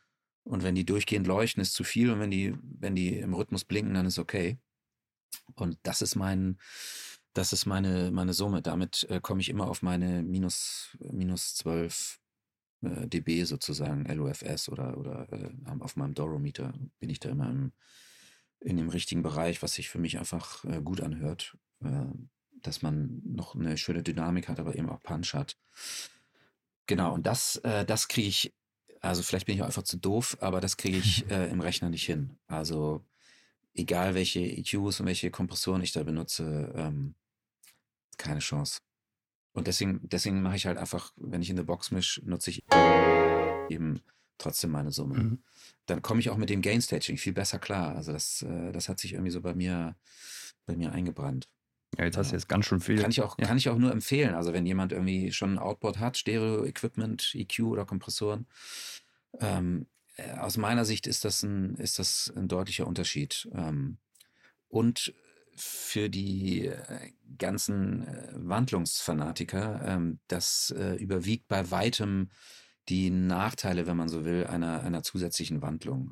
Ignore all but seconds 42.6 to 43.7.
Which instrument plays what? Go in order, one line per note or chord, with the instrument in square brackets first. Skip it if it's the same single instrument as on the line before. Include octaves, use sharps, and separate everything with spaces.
[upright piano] F2 E3 [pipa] C#4 [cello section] G#4 A#4 F5